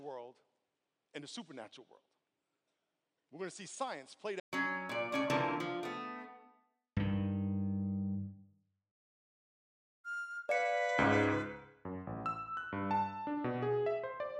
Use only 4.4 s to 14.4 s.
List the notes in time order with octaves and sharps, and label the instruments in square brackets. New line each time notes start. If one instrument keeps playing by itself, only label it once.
[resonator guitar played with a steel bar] F#3 C#4
A#2 D5
A2 C#4 D5
D3 E3 F3 A#3 C4 C#4
F3
A3 B3
[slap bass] G2 D#3
[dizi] F6
[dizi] B4 [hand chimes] D5 F5 C#7
[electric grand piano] C#2 G#2
F#2
A1
E6
F#6
G2
A5
D4
B2
G#4
E5
C5
D5